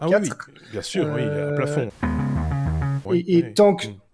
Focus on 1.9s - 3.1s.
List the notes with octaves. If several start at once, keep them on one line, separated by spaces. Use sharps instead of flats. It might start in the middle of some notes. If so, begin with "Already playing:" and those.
D#2 G#3 B3
C#3
D#2
C#3
D#2
C#3